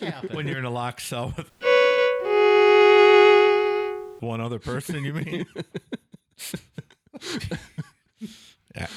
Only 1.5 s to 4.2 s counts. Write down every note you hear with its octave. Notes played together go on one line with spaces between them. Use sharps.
B4 C#5
F#4 G#4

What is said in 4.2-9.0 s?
one other person, you mean? yeah,